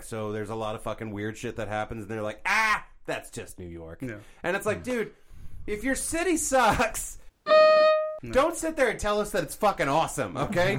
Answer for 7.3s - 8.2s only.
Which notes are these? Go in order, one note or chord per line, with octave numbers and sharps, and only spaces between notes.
D#5